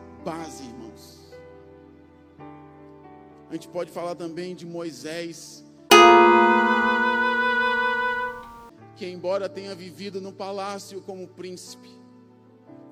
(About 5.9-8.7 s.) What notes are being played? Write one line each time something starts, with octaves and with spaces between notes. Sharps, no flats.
A3 A#3 F4 G#4 B4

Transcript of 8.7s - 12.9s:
que, embora tenha vivido no palácio como príncipe,